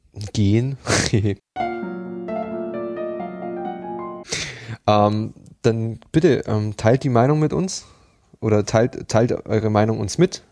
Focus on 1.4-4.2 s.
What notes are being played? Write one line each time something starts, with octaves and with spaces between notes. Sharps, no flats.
F#5
A#2 F5
F#3
A#2
A3 E5
F5
E5
A#2
A#2 D5
A#2 D#5
F#3 F5
A#2 F5
G5
F#3 F#5
G#5
A#2
C6